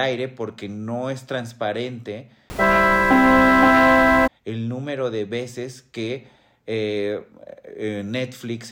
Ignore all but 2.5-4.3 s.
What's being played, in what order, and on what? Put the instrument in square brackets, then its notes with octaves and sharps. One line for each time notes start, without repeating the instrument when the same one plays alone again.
[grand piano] G3 [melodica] E4 C5 E5
[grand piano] C4
C4